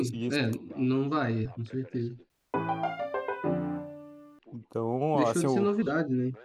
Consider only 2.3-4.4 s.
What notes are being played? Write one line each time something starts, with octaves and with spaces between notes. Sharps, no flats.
A2 E3 B4
G5
F5
D5
C5
B4
F2 D3 F3 D4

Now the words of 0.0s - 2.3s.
conseguir isso. É, não vai, com certeza.